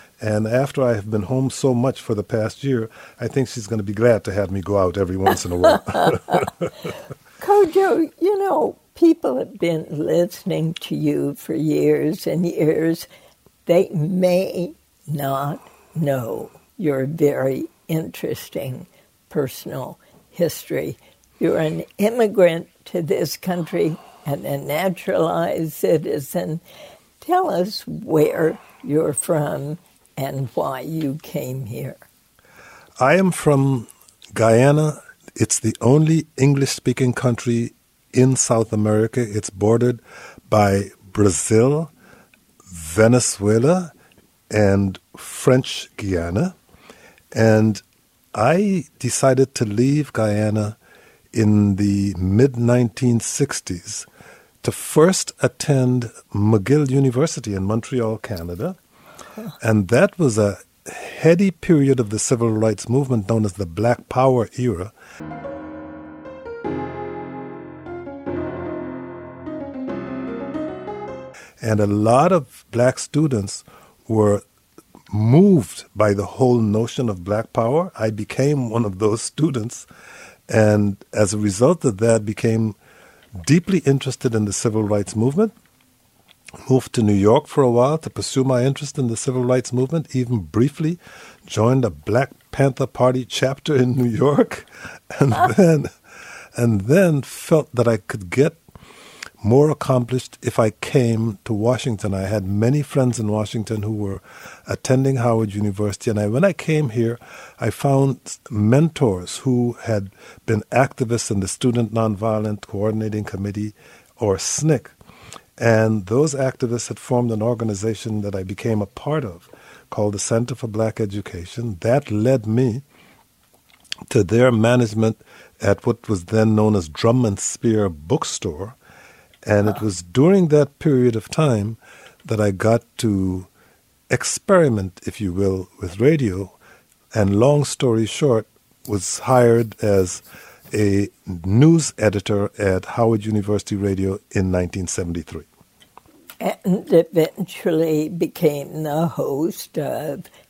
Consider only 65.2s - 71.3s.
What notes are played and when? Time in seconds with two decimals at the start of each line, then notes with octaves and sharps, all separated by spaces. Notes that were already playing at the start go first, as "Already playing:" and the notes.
Already playing: F1 D#2 D#3
65.31 F5
65.44 C#5
66.25 C5
66.45 A#4
66.64 F2 C3 D#3 G#4
67.86 F4
68.06 C#4
68.26 F#1 F2 C3 F3 C#4
68.36 D#4
68.46 F#4
68.57 F4
68.66 D#4
69.46 D#4
69.60 C#4
69.74 C4
69.87 C2 C3 F3 C#4
70.07 C4
70.27 A#3
70.40 C#4
70.54 D#4
70.68 F#4
70.87 G#4
71.08 C5